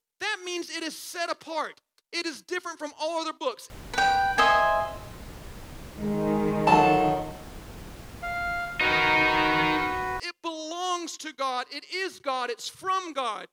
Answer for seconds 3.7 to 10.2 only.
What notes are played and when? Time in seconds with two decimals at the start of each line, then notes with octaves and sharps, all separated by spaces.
3.93 B4 G5
4.38 C5 D#5 E5 G#5
5.97 D#3 G#3
6.67 F#3 F4 A4 A5
8.22 F5
8.81 D#4 F#4 A#4 B4